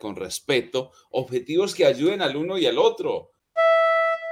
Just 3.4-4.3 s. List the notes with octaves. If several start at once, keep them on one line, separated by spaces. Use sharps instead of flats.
E5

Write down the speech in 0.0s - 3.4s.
con respeto, objetivos que ayuden al uno y al otro,